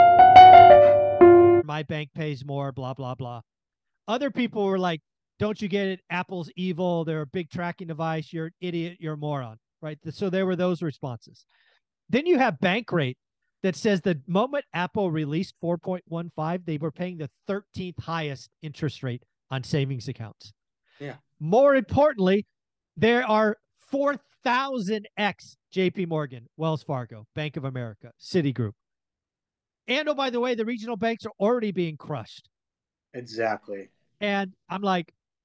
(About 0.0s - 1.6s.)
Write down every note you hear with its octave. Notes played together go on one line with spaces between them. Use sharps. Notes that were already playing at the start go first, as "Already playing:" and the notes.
Already playing: F5
F#5
F#5
F5
D5
F4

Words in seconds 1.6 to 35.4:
My bank pays more." Blah blah blah. Other people were like, "Don't you get it? Apple's evil. They're a big tracking device. You're an idiot. You're a moron." Right. So there were those responses. Then you have Bankrate, that says the moment Apple released 4.15, they were paying the 13th highest interest rate on savings accounts. Yeah. More importantly, there are 4,000x JP Morgan, Wells Fargo, Bank of America, Citigroup. And oh, by the way, the regional banks are already being crushed. Exactly. And I'm like,